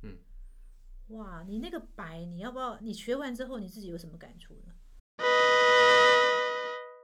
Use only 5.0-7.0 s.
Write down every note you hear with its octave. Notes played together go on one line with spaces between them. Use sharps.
B4 D#5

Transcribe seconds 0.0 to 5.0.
嗯，哇，你那个白，你要不要？你学完之后，你自己有什么感触呢？